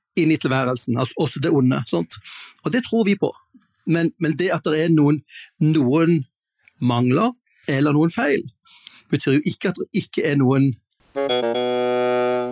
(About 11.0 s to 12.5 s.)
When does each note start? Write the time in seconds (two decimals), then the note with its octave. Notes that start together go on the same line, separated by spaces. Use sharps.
11.16 C#3
11.29 B2
11.42 A#2
11.54 B2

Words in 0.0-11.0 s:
inn i tilværelsen, altså også det onde. Sånt. Og det tror vi på. Men, men det at det er noen, noen mangler eller noen feil, betyr jo ikke at det ikke er noen